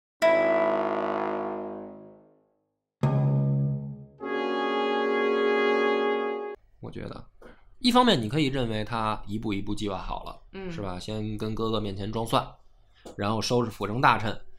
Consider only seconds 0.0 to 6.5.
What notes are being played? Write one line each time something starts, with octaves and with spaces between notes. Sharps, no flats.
G#1 E4
C#2
A#3 C#4 D4 F4 F#4 G#4